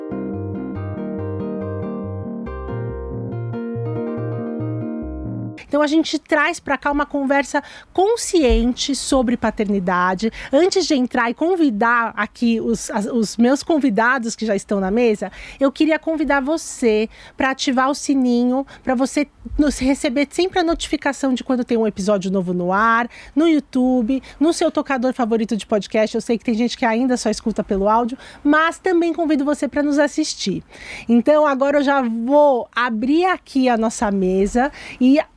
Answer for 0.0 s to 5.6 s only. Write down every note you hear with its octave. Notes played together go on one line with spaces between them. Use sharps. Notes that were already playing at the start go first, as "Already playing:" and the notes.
Already playing: D#4 G4 A#4 C5
G3 C4 F4
G2 F4
G3 C4 F4
G2 D#4 G4
G3 A#3 F4 A#4
G2 G4 C5
G3 A#3 A#4 D#5
G2 G4 C5
G3 A#3 G4 C5
G2
G3 A#3
C2 G4 C5
A#2 G3 C4 F4 A#4
C2
A#2 G3 C4
A#2 F4
A#3 F4 A#4
A#2
D#4
A#3 F4 A#4
G4 C5
A#2 G4 C5
D#4 G4
A#3
F4
A#2 D#4
A#3 F4
C2
A#2 G3 C4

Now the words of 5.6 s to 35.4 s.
Então a gente traz para cá uma conversa consciente sobre paternidade. Antes de entrar e convidar aqui os, os meus convidados que já estão na mesa, eu queria convidar você para ativar o sininho, para você receber sempre a notificação de quando tem um episódio novo no ar, no YouTube, no seu tocador favorito de podcast. Eu sei que tem gente que ainda só escuta pelo áudio, mas também convido você para nos assistir. Então, agora eu já vou abrir aqui a nossa mesa e